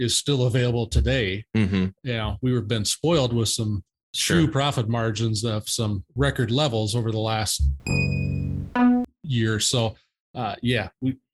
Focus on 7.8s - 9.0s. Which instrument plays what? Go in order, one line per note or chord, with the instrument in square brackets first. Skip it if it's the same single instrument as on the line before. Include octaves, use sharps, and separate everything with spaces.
[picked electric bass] F#1 C#2 [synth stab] D#7
[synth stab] B3